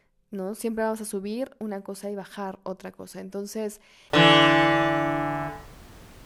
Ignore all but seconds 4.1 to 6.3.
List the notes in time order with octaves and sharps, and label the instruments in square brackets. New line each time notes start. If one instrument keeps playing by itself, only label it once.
[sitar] D3 E3